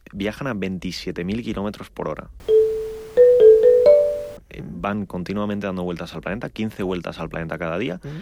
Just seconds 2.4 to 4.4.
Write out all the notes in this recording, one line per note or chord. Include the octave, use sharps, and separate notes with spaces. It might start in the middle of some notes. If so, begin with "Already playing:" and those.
A4
B4
A4
B4
D5